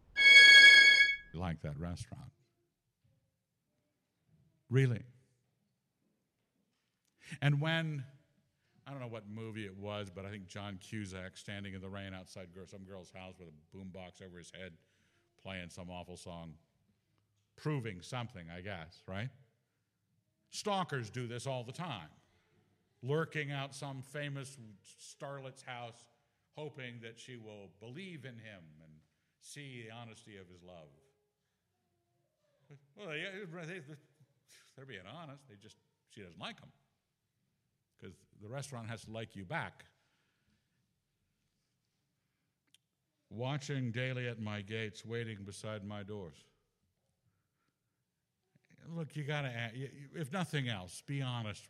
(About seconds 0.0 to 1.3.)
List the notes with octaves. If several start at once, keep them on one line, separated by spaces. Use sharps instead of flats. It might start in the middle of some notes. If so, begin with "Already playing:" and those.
G#6 C#7